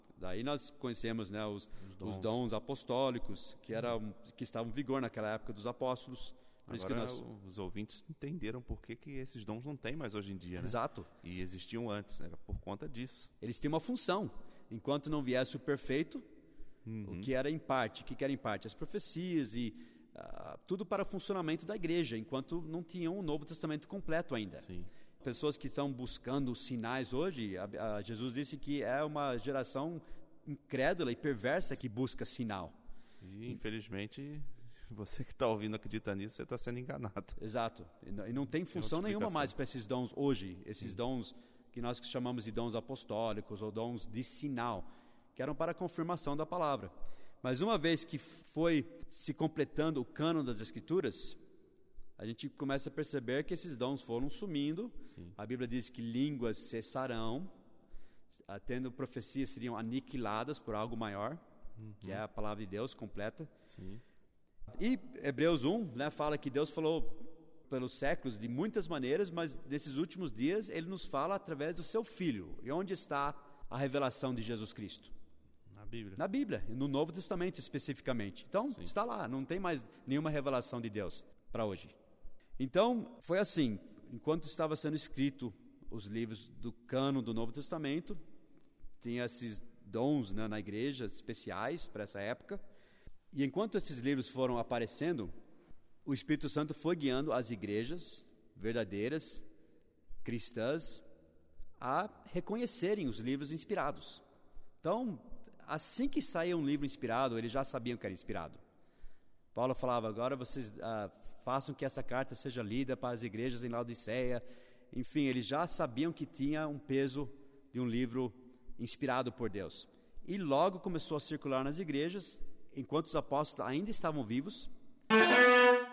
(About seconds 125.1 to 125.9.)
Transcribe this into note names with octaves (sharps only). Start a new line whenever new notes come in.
A3
F4
B3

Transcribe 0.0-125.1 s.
Daí nós conhecemos né, os, os, dons. os dons apostólicos que, eram, que estavam em vigor naquela época dos apóstolos. Por Agora, nós... os ouvintes entenderam por que, que esses dons não têm mais hoje em dia. Né? Exato. E existiam antes, era por conta disso. Eles têm uma função. Enquanto não viesse o perfeito, uhum. o que era em parte, o que era em parte? As profecias e uh, tudo para o funcionamento da igreja, enquanto não tinham o Novo Testamento completo ainda. Sim. Pessoas que estão buscando sinais hoje, a, a Jesus disse que é uma geração incrédula e perversa que busca sinal. E, infelizmente, você que está ouvindo acredita nisso, você está sendo enganado. Exato. E não tem função tem nenhuma mais para esses dons hoje, esses Sim. dons que nós chamamos de dons apostólicos ou dons de sinal, que eram para a confirmação da palavra. Mas uma vez que foi se completando o cano das Escrituras, a gente começa a perceber que esses dons foram sumindo. Sim. A Bíblia diz que línguas cessarão, tendo profecias seriam aniquiladas por algo maior, uhum. que é a palavra de Deus completa. Sim. E Hebreus 1 né, fala que Deus falou pelos séculos de muitas maneiras, mas nesses últimos dias ele nos fala através do seu Filho. E onde está a revelação de Jesus Cristo? Na Bíblia. Na Bíblia, no Novo Testamento especificamente. Então, Sim. está lá, não tem mais nenhuma revelação de Deus para hoje. Então, foi assim, enquanto estava sendo escrito os livros do cano do Novo Testamento, tinha esses dons né, na igreja especiais para essa época. E enquanto esses livros foram aparecendo, o Espírito Santo foi guiando as igrejas verdadeiras, cristãs, a reconhecerem os livros inspirados. Então, assim que saía um livro inspirado, eles já sabiam que era inspirado. Paulo falava: agora vocês ah, façam que essa carta seja lida para as igrejas em Laodiceia. Enfim, eles já sabiam que tinha um peso de um livro inspirado por Deus. E logo começou a circular nas igrejas enquanto os apóstolos ainda estavam vivos,